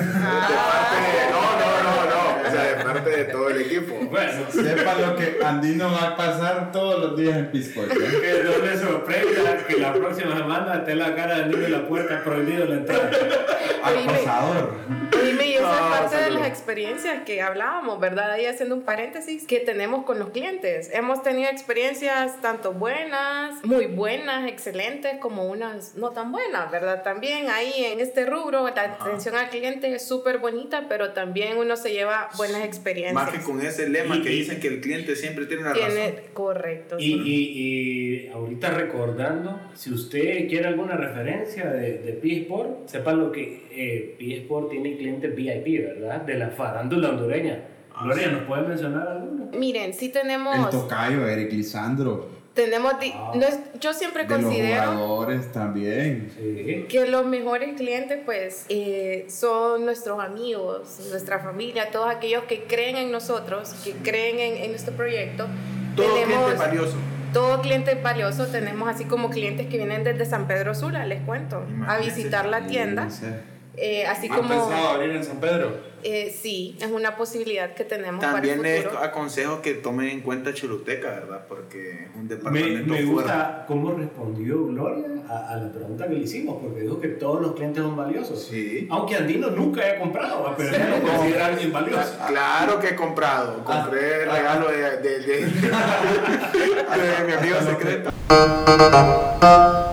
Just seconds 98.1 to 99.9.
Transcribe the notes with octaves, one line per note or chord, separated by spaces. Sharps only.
D#3
D#3
D#3
C#3
F3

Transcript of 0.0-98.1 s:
Ah. De parte de- no, no, no, no. O sea, de parte de todo el equipo. Bueno, Sepa lo que Andino va a pasar todos los días en P-Sports. ¿eh? que no le sorprenda que la próxima semana esté la cara del niño en la puerta prohibido la entrada. Acosador. Esa es parte de las experiencias que hablábamos, ¿verdad? Ahí haciendo un paréntesis, que tenemos con los clientes. Hemos tenido experiencias tanto buenas, muy buenas, excelentes, como unas no tan buenas, ¿verdad? También ahí en este rubro, la atención al cliente es súper bonita, pero también uno se lleva buenas experiencias. Más que con ese lema Y- que dicen que el cliente siempre tiene razón. Tiene, correcto. Y, y, y ahorita recordando, si usted quiere alguna referencia de, de P-Sport, sepa lo que eh, P-Sport tiene clientes VIP, ¿verdad? De la farándula hondureña. Ah, Gloria. ¿nos puede mencionar alguno? Miren, sí El tenemos, tocayo, Eric Lisandro. tenemos, Ah. no es- yo siempre De los considero... jugadores también. Sí. que los mejores clientes pues eh, son nuestros amigos, nuestra familia, todos aquellos que creen en nosotros, que creen en, en nuestro proyecto. Todo tenemos cliente valioso. todo cliente valioso, tenemos así como clientes que vienen desde San Pedro Sula, les cuento, a Imagínense. visitar la tienda. Sí. Eh, así ¿Han como, pensado abrir en San Pedro? Eh, sí, es una posibilidad que tenemos También para el les aconsejo que tomen en cuenta Choluteca, ¿verdad? Porque es un Me, departamento me fuerte. gusta cómo respondió Gloria a, a la pregunta que le hicimos, porque dijo que todos los clientes son valiosos. Sí. Aunque Andino nunca haya comprado, pero ella lo considera alguien valioso. Claro que he comprado. Compré regalo de, de, de, de mi amigo Hasta los, que, secreto.